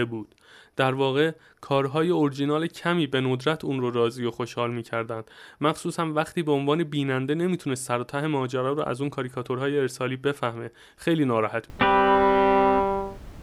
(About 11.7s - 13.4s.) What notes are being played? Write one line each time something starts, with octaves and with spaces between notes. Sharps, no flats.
G3 C4 G4 B4